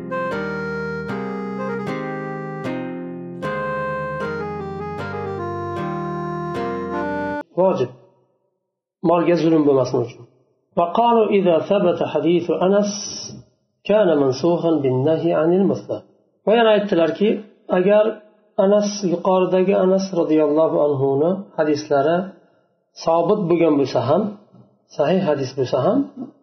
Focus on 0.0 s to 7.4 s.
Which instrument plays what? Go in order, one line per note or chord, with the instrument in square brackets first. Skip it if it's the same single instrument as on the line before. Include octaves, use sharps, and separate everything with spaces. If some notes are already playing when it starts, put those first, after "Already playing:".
Already playing: [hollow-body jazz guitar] C2 C3 F3 G#3
[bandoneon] C5
[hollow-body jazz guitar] D#2 D#3 G3 D4 [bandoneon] A#4
[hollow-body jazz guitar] C2 C3 G3 A#3 [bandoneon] G#4
[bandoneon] C5
A#4
G#4
[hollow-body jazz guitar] D#3 G#3 C4 [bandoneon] G4
[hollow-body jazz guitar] C3 F3 C4 D#4
[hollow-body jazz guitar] D#2 D3 G#3 [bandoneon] C5
[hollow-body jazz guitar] F2 D#3 G#3 [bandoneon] A#4
[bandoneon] G#4
G4
G#4
[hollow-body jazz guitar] G2 D3 G3 A#3 [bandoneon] A#4
[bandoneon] G#4
G4
F4
[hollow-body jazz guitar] D#2 D#3 G3
F2 C3 G3 A#3
[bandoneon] D4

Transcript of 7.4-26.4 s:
vojib molga zulm bo'lmasin uchun وقالوا إذا ثبت حديث أنس كان منسوخا بالنهي عن المثلى وينا aytdilarki agar anas yuqoridagi anas roziyallohu anhuni hadislari sobit bo'lgan bo'lsa ham sahih hadis bo'lsa ham